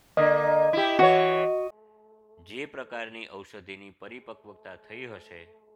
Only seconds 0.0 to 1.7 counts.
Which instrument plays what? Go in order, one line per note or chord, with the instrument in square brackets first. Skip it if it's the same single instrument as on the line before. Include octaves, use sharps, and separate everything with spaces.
[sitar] D3 A#3 [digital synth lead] D#5
[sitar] E4 G4
[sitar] E3 C#5 [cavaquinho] F#4